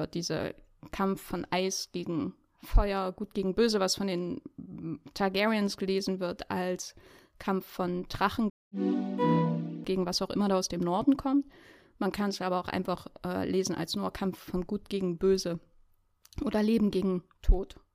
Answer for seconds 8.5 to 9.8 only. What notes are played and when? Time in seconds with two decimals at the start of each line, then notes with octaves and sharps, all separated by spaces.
8.71 G3 B3 D4 F#4
9.19 E3 A#3 D4 B4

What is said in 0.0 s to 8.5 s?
wird, dieser Kampf von Eis gegen Feuer, Gut gegen Böse, was von den Targaryens gelesen wird als Kampf von Drachen